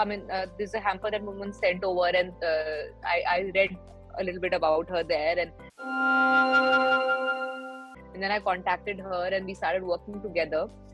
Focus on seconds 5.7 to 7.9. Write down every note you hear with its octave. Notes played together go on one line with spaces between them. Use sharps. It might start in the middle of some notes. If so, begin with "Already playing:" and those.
C4 F6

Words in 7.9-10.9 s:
and then I contacted her, and we started working together.